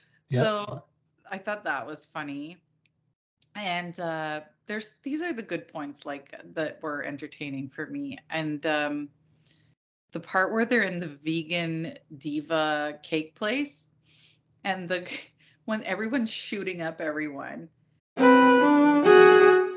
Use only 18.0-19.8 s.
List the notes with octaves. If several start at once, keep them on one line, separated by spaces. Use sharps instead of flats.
C4 B4
D4
F#4 G#4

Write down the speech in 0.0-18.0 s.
Yep. so i thought that was funny. And uh there's these are the good points like that were entertaining for me. And um the part where they're in the vegan diva cake place and the when everyone's shooting up everyone